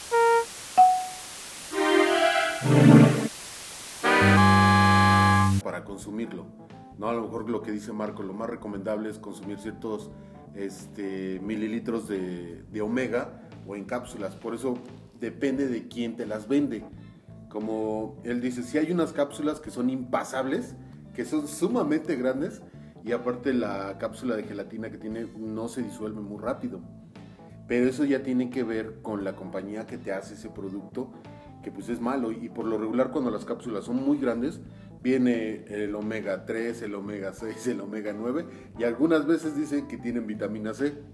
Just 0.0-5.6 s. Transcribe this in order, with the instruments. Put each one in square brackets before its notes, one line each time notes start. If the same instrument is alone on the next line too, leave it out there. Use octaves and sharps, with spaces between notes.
[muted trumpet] A#4
[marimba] F#5
[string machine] D#4 F4 G4 D#5 C6
E5 F5 G5 F#6 G#6
C3 D#3 A3 A#3 D4
[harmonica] D#3 G3 B3 [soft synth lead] B5
[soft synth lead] G2
[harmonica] G#5 C6 D6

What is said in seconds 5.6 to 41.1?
para consumirlo. No, a lo mejor lo que dice Marco, lo más recomendable es consumir ciertos este, mililitros de, de omega o en cápsulas. Por eso depende de quién te las vende. Como él dice, si hay unas cápsulas que son impasables, que son sumamente grandes, y aparte la cápsula de gelatina que tiene no se disuelve muy rápido. Pero eso ya tiene que ver con la compañía que te hace ese producto que pues es malo y por lo regular cuando las cápsulas son muy grandes viene el omega 3, el omega 6, el omega 9 y algunas veces dicen que tienen vitamina C.